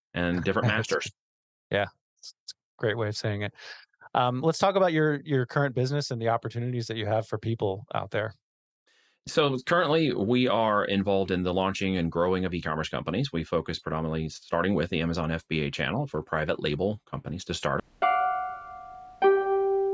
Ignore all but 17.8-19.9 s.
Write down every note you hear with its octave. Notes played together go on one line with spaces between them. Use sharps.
F5 F#5 D6
G4 G5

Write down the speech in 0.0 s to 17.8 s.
and different masters. yeah, it's, it's, a great way of saying it. Um, let's talk about your your current business and the opportunities that you have for people out there. So currently, we are involved in the launching and growing of e-commerce companies. We focus predominantly starting with the Amazon FBA channel for private label companies to start